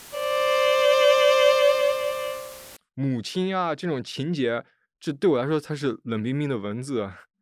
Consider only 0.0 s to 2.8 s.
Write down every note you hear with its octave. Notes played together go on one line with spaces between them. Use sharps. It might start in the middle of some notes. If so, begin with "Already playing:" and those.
C5 D5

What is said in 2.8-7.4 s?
母亲呀这种情节，这对我来说它是冷冰冰的文字，